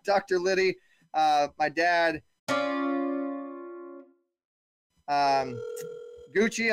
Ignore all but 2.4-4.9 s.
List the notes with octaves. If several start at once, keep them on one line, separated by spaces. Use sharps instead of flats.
C#4 F4 D5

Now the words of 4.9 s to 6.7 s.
um, Gucci.